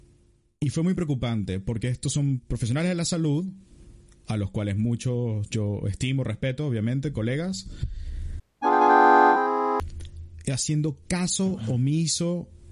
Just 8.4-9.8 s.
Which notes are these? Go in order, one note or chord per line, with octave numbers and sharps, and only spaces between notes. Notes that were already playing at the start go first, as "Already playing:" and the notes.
B3 D4 F4 G#4 G#5
G5
G#5
G5
C4 E4 G#4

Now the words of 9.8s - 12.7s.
haciendo caso omiso